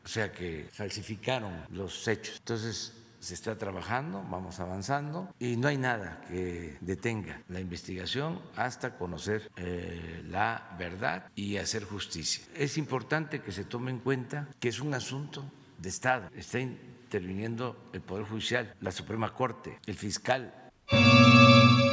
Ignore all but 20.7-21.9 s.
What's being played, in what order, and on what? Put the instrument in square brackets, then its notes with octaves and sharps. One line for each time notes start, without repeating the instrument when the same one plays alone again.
[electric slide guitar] G#2 B2 A#3 [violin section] C#5 D6 E6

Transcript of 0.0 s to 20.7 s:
O sea que falsificaron los hechos. Entonces, se está trabajando, vamos avanzando y no hay nada que detenga la investigación hasta conocer eh, la verdad y hacer justicia. Es importante que se tome en cuenta que es un asunto de Estado. Está interviniendo el Poder Judicial, la Suprema Corte, el fiscal